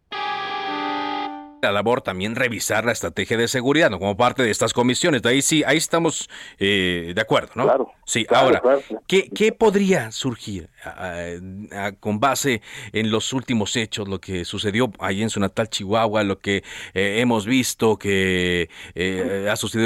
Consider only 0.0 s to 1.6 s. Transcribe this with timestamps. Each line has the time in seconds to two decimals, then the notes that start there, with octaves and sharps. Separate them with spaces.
0.13 G4 G#4 G#5 D6
0.64 D4 G5